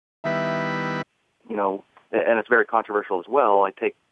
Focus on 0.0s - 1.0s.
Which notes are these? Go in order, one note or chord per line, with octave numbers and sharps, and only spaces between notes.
D#3 G3 B3 E4 B4 E5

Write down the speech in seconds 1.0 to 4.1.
you know, and it's very controversial as well, I take